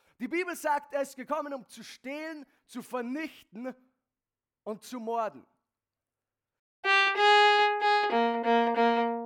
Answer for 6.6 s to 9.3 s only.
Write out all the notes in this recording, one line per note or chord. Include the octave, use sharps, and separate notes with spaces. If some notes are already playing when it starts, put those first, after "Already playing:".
G4
G#4
G#4
A#3
A#3
A#3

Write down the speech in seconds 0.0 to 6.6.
Die Bibel sagt, er ist gekommen, um zu stehlen, zu vernichten und zu morden.